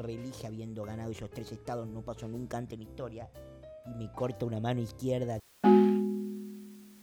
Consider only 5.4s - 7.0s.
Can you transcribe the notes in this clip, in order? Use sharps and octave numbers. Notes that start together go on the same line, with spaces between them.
G#3 B3 F#4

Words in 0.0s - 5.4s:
reelige habiendo ganado esos tres estados, no pasó nunca antes en la historia, y me corta una mano izquierda